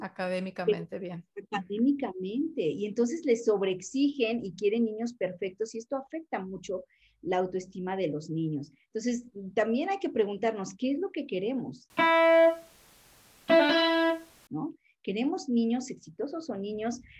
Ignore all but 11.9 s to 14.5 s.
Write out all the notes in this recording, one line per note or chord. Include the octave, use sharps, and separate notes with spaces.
E4
E4
D4
E4